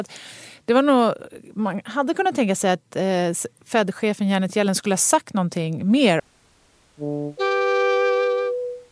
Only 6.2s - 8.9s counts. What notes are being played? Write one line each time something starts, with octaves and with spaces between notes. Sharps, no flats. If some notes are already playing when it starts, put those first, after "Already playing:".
D3
G4 B4